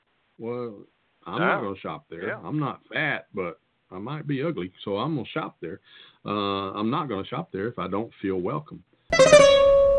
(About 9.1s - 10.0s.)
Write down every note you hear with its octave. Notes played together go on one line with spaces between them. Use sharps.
E5
C5
D#5
D5
C#5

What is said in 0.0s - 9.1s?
Well, I'm not going to shop there. Yeah. I'm not fat, but I might be ugly, so I'm going to shop there. Uh, I'm not going to shop there if I don't feel welcome.